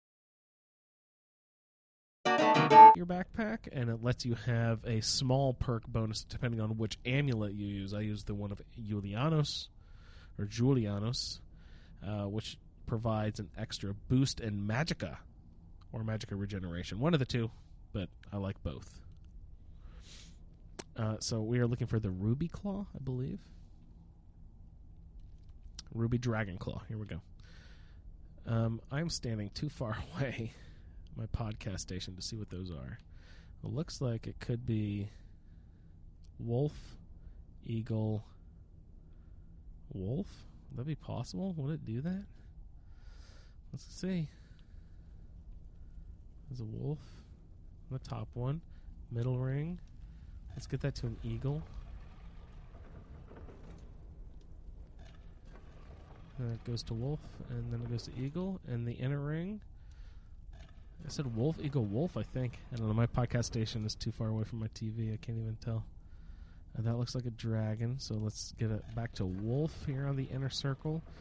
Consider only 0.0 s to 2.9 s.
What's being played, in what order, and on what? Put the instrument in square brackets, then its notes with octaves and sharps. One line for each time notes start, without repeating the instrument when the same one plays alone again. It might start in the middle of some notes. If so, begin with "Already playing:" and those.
[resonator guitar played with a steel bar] A#3 F#4 D5
A3 B3 D#4
C3 D#3 F#3 A#3 B3
A2 A#3 D#4 A4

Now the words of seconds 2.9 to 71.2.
your backpack, and it lets you have a small perk bonus depending on which amulet you use. I use the one of Julianos or Julianos, uh, which provides an extra boost in magicka or magicka regeneration, one of the two, but I like both. Uh, so we are looking for the Ruby Claw, I believe. Ruby Dragon Claw. Here we go. Um, I'm standing too far away, my podcast station, to see what those are. It looks like it could be wolf, eagle, wolf. Would that be possible? Would it do that? Let's see. There's a wolf. On the top one. Middle ring. Let's get that to an eagle. Then it goes to wolf, and then it goes to eagle, and the inner ring. I said wolf, eagle, wolf. I think. I don't know. My podcast station is too far away from my TV. I can't even tell. And that looks like a dragon. So let's get it back to wolf here on the inner circle.